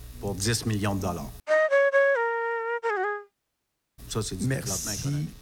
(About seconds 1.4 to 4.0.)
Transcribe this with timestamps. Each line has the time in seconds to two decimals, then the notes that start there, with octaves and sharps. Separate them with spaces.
1.48 D#5
1.70 C#5
1.92 C#5
2.16 A#4
2.83 A#4
2.90 G#4
2.97 F#4
3.04 G#4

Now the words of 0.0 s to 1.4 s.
pour 10 millions de dollars.